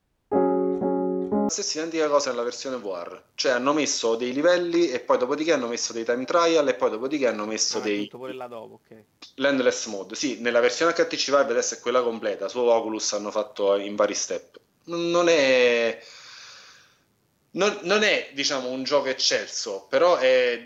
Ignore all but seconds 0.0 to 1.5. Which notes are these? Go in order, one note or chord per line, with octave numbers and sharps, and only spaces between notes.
F#3 C#4 G#4
F#3 C#4 G#4
G#3 C#4